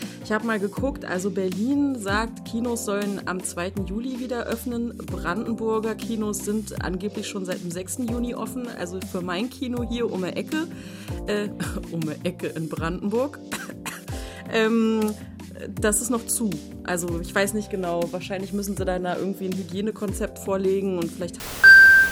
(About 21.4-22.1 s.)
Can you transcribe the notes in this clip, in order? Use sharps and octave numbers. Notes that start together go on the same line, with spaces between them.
G6